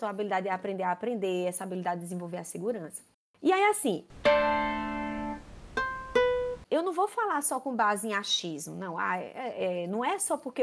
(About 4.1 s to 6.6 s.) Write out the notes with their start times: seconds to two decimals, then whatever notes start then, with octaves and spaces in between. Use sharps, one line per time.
4.25 A3 D4 A4 C5 D5
5.77 C5
6.15 B4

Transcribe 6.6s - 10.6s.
eu não vou falar só com base em achismo, não. Ah, é, é, não é só porque